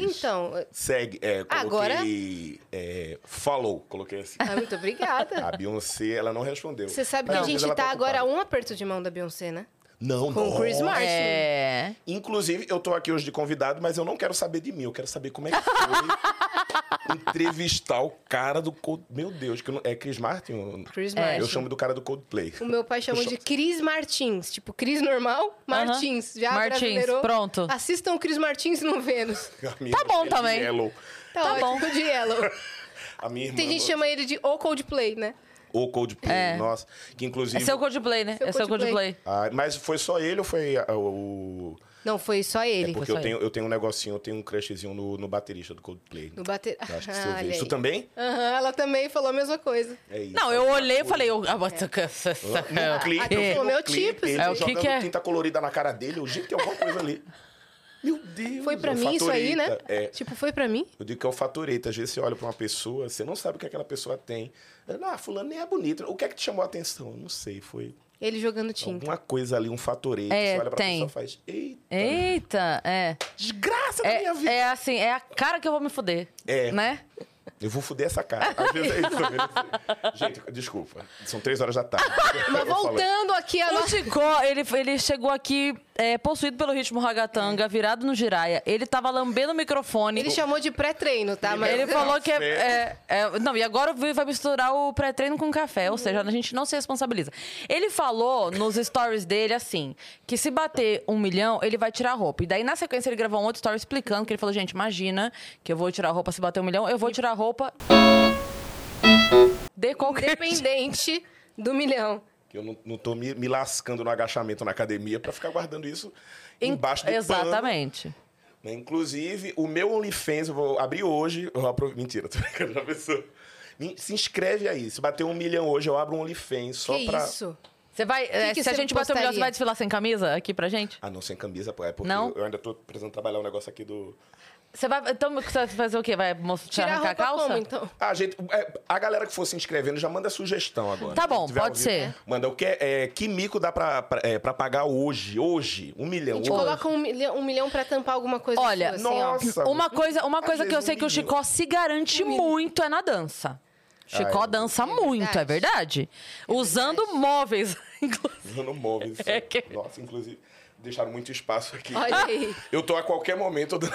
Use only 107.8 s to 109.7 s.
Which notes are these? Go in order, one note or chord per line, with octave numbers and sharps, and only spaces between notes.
A2 C#3 C#5
A2 E5
B2